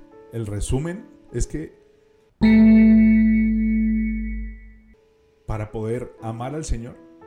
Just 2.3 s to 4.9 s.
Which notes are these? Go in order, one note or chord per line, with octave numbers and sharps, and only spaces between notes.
G1 A3 B6 C#7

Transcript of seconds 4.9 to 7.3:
para poder amar al Señor